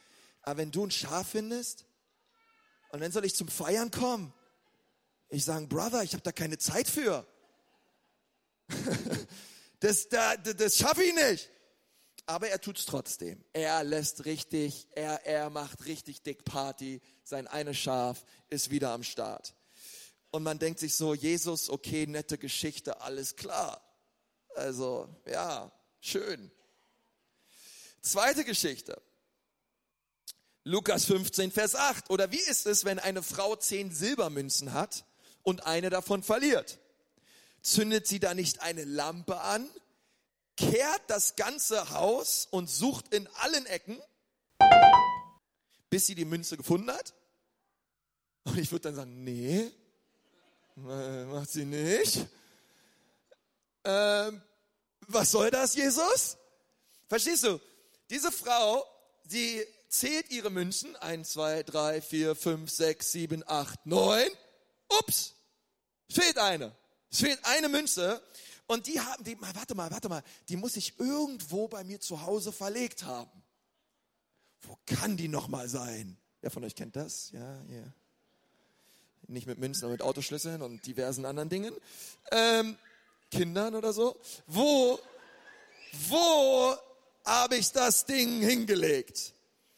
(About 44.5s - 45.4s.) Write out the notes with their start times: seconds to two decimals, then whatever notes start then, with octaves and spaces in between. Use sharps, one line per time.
44.61 G5
44.71 F5
44.82 G5
44.93 B5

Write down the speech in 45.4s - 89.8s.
bis sie die Münze gefunden hat? Und ich würde dann sagen, nee, macht sie nicht. Ähm, was soll das, Jesus? Verstehst du? Diese Frau, sie zählt ihre Münzen. Eins, zwei, drei, vier, fünf, sechs, sieben, acht, neun. Ups, fehlt eine. Es fehlt eine Münze. Und die haben, die, warte mal, warte mal, die muss ich irgendwo bei mir zu Hause verlegt haben. Wo kann die noch mal sein? Wer von euch kennt das? Ja, ja. Nicht mit Münzen, aber mit Autoschlüsseln und diversen anderen Dingen. Ähm, Kindern oder so. Wo, wo habe ich das Ding hingelegt?